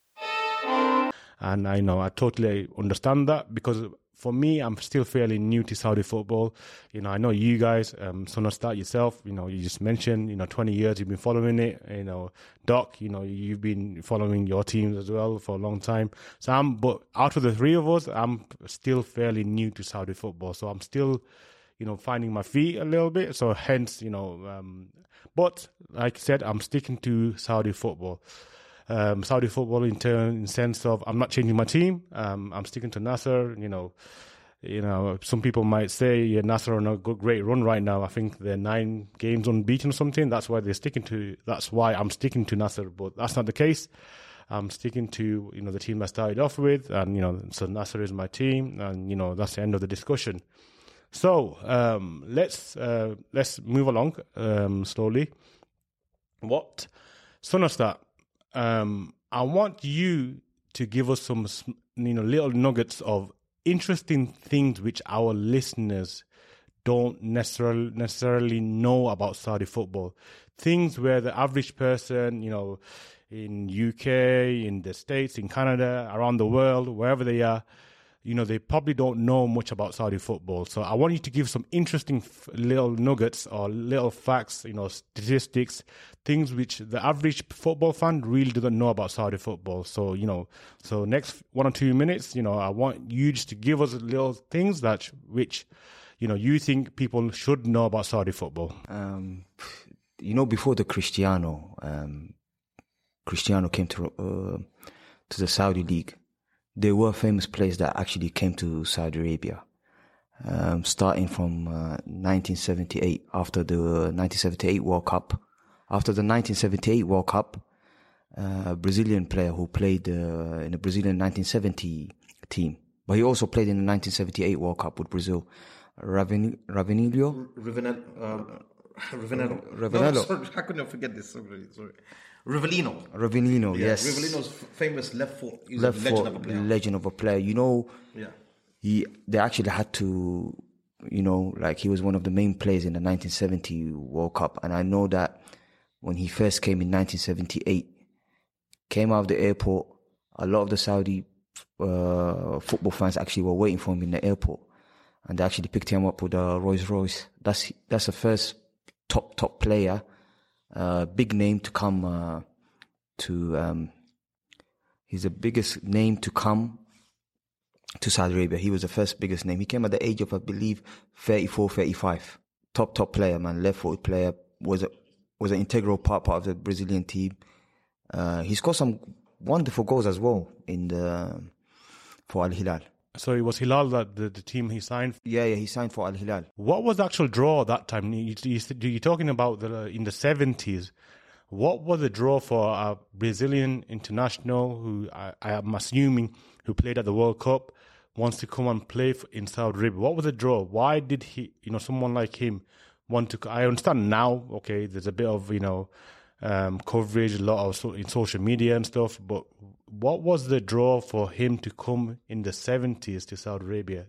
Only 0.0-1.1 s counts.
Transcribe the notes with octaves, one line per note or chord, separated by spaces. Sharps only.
A4 D#5
C4 D4 E4 A#4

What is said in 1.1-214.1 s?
And I know I totally understand that because for me, I'm still fairly new to Saudi football. You know, I know you guys, um, start yourself, you know, you just mentioned, you know, 20 years you've been following it. You know, Doc, you know, you've been following your teams as well for a long time. So I'm, but out of the three of us, I'm still fairly new to Saudi football. So I'm still, you know, finding my feet a little bit. So hence, you know, um, but like I said, I'm sticking to Saudi football. Um, Saudi football in turn, in sense of I'm not changing my team. Um, I'm sticking to Nasser. You know, you know, some people might say, yeah, Nasser on a good, great run right now. I think they're nine games unbeaten or something. That's why they're sticking to. That's why I'm sticking to Nasser. But that's not the case. I'm sticking to you know the team I started off with, and you know, so Nasser is my team, and you know that's the end of the discussion. So um, let's uh, let's move along um, slowly. What Sunastat? Um, I want you to give us some you know little nuggets of interesting things which our listeners don't necessarily necessarily know about Saudi football. Things where the average person, you know, in UK, in the States, in Canada, around the world, wherever they are, you know, they probably don't know much about Saudi football. So I want you to give some interesting f- little nuggets or little facts, you know, statistics, things which the average football fan really doesn't know about Saudi football. So, you know, so next one or two minutes, you know, I want you just to give us little things that, which, you know, you think people should know about Saudi football. Um, you know, before the Cristiano, um, Cristiano came to, uh, to the Saudi league there were famous players that actually came to Saudi Arabia. Um, starting from uh, 1978, after the 1978 World Cup. After the 1978 World Cup, uh, a Brazilian player who played uh, in the Brazilian 1970 team, but he also played in the 1978 World Cup with Brazil. Ravin- Ravinilho? Ravinello. Ravinello. Ravinello. No, sorry, how could I forget this? Sorry, sorry. Rivellino. Rivellino, Yeah, yes. Rivellino's f- famous left foot. He's Left a legend foot, of a player. legend of a player. You know, yeah. he they actually had to you know like he was one of the main players in the 1970 world cup and i know that when he first came in 1978 came out of the airport a lot of the saudi uh, football fans actually were waiting for him in the airport and they actually picked him up with a rolls royce that's that's the first top top player uh, big name to come uh, to um, he's the biggest name to come to Saudi Arabia. He was the first biggest name. He came at the age of, I believe, 34, 35. Top, top player, man. Left footed player. Was a, was an integral part, part of the Brazilian team. Uh, he scored some wonderful goals as well in the, for Al Hilal. So it was Hilal that the, the team he signed. For. Yeah, yeah, he signed for Al Hilal. What was the actual draw that time? You, you, you're talking about the in the seventies. What was the draw for a Brazilian international who I, I am assuming who played at the World Cup wants to come and play for, in Saudi Arabia? What was the draw? Why did he, you know, someone like him want to? I understand now. Okay, there's a bit of you know um, coverage, a lot of so, in social media and stuff. But what was the draw for him to come in the 70s to Saudi Arabia?